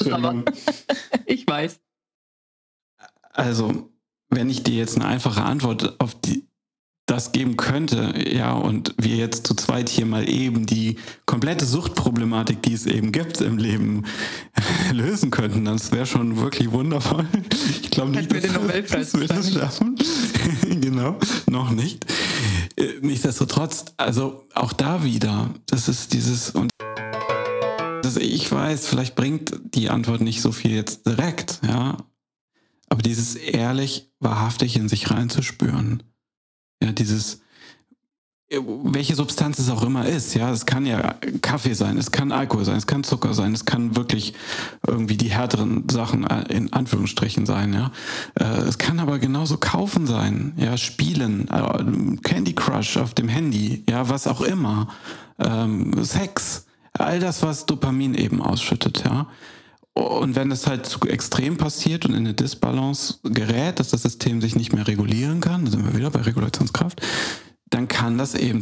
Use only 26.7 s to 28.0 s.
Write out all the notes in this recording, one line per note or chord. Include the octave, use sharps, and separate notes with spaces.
A2
A2
A3
C5
A2 B4 C#5
A2
A3
E3